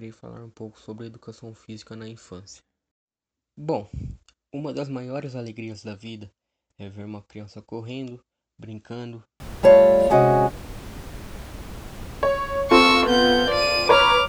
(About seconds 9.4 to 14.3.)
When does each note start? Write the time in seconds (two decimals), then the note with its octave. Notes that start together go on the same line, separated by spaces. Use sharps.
9.63 G3 A3 F4 C#5 D5 F5
10.10 C3 G#3 C#4 F#4 D#5
12.23 C#5
12.71 C4 F4 A4 C#6 E6
13.07 B3 G6
13.50 D5 D#7
13.89 B4 C#5 A#5 D6 F6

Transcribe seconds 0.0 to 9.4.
irei falar um pouco sobre educação física na infância. Bom, uma das maiores alegrias da vida é ver uma criança correndo, brincando,